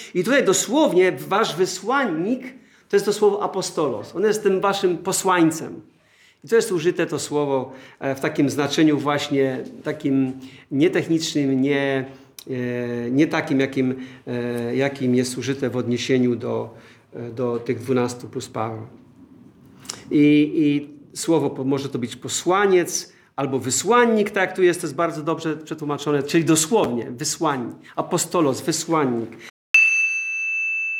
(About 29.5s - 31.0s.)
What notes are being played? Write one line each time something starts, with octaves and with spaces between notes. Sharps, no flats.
E7